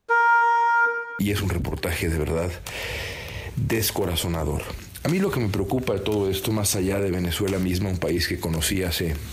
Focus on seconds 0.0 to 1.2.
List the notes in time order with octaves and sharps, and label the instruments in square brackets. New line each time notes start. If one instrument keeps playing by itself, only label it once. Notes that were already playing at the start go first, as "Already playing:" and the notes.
[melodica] A#4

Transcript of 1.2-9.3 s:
Y es un reportaje de verdad descorazonador. A mí lo que me preocupa de todo esto, más allá de Venezuela misma, un país que conocí hace